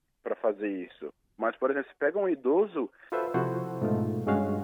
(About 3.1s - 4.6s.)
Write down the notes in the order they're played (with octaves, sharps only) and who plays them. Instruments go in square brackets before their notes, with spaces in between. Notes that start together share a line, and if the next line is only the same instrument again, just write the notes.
[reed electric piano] F4 F#4 A4 B4 C5 E5
C3 F3 E4 F#4 A4 C5
G#2 B2 A3 D#4 F4
G2 G#3 C#4 F#4 F5